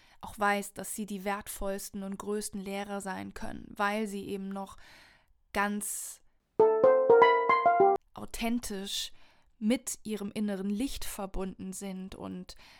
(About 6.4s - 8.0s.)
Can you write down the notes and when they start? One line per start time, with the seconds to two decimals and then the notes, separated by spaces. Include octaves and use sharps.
6.60 A4
6.84 C5
7.10 A#4
7.22 B5
7.49 C6
7.66 F5
7.80 G4